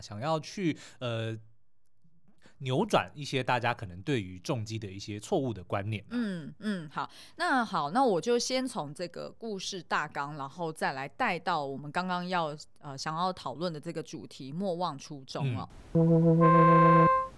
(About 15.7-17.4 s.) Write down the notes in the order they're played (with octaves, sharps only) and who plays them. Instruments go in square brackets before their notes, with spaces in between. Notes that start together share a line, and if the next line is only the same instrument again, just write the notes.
[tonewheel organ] E3
[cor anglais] C5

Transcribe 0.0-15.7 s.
想要去呃扭转一些大家可能对于重机的一些错误的观念。嗯嗯，好，那好，那我就先从这个故事大纲，然后再来带到我们刚刚要呃想要讨论的这个主题——莫忘初衷哦。